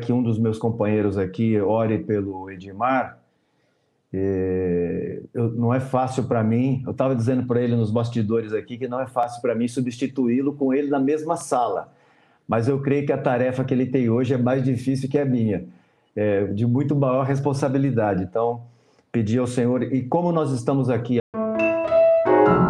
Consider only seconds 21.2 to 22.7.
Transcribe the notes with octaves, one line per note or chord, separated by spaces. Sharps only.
A3
E4 E7
D#5 E5
D#4 F#4 G#4 C5 C#5
F1 B1 E6 F6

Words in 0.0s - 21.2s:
que um dos meus companheiros aqui ore pelo Edmar. É, eu, não é fácil para mim, eu estava dizendo para ele nos bastidores aqui que não é fácil para mim substituí-lo com ele na mesma sala, mas eu creio que a tarefa que ele tem hoje é mais difícil que a minha, é, de muito maior responsabilidade. Então, pedir ao Senhor, e como nós estamos aqui,